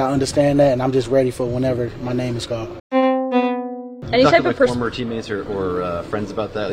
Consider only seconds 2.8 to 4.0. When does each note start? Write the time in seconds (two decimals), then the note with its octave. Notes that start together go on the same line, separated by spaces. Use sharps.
2.92 C4
3.32 B3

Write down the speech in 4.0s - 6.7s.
Any Talk type to, of like person. former teammates or, or uh, friends about that.